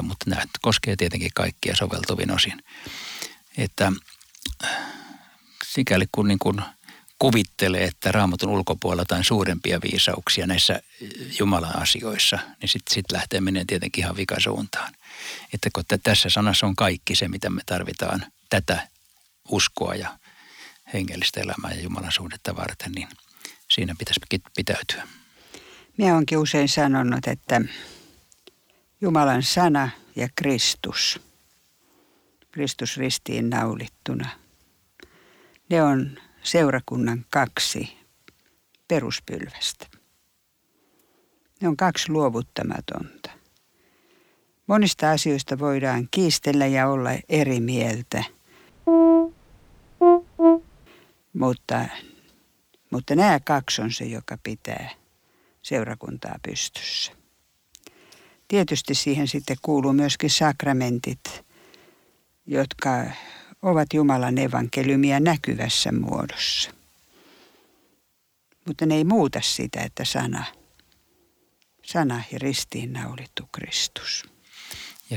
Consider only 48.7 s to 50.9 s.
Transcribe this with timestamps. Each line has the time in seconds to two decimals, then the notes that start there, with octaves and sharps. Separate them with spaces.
48.88 E4
50.02 F4
50.40 E4